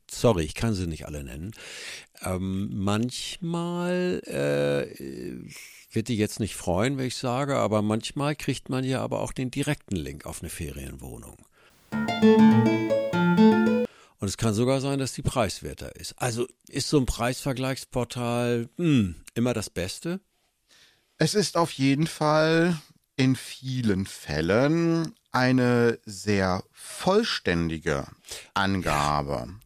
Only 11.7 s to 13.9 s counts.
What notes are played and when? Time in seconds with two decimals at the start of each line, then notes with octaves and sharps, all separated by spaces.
11.92 D2
12.08 F5
12.22 A3
12.39 D3
12.51 A#2
12.66 E4
12.90 C#5
13.13 F3
13.37 A3
13.52 F4
13.66 B4